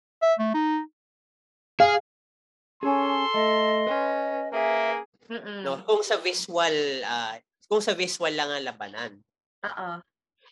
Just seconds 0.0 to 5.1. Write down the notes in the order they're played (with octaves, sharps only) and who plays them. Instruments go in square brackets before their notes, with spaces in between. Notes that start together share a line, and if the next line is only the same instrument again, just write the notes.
[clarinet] E5
A3
D#4
[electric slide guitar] G#4 [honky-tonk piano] F5
[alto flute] C#4 [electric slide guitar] G#4 G#5 [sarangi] A4 [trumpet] C6
[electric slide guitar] A3 [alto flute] D#5
[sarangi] C#4 [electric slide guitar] B4
[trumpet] A#3 [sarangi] G#4 [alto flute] E5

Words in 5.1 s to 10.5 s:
Mm-mm. No, kung sa visual uh, kung sa visual lang ang labanan. Oo.